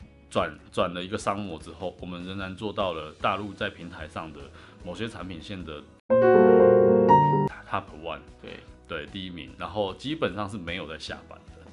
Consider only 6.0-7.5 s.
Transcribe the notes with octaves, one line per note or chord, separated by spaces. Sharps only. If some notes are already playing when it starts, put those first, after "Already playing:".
A#2 C5
F#4
G3 A#3 A4
A#4
A#2 C5
G3 A#3
D3 A#5
G3